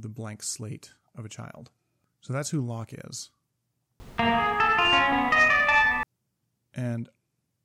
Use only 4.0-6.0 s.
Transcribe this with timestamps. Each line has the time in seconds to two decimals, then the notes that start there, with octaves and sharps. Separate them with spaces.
4.19 A#3
4.34 G#4
4.60 A4
4.78 F4
4.93 C#4
5.12 B3
5.32 D#5
5.50 D5
5.69 A5
5.85 B3